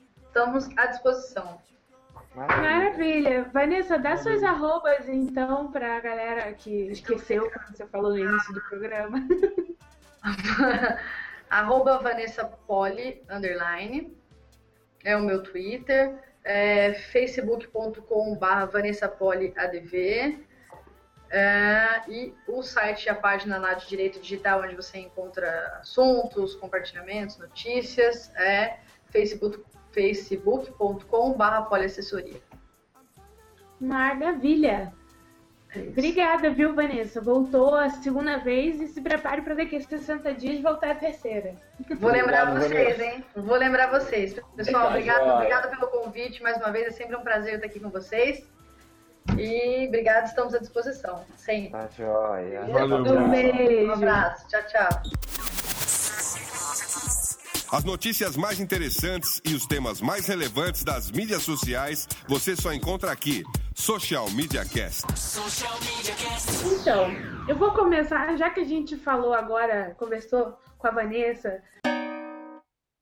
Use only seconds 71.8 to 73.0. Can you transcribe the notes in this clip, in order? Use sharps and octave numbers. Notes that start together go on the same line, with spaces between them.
B3 D#4 C#5 D5 G5